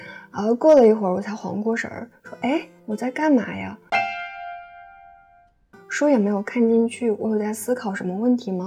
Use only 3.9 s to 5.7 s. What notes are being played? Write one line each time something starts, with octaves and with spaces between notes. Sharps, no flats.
F5 G5 C7 E7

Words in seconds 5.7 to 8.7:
书也没有看进去，我有在思考什么问题吗？